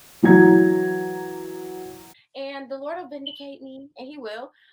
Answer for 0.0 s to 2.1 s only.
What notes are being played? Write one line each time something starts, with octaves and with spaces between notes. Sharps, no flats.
E3 F#3 A#5 G#6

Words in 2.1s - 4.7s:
and the Lord will vindicate me, and He will.